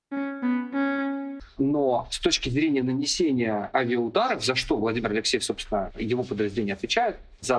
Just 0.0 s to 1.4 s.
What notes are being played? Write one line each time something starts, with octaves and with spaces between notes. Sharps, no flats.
C#4
B3
C#4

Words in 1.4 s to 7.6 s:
но с точки зрения нанесения авиаударов, за что Владимир Алексеев, собственно, его подразделение отвечает, за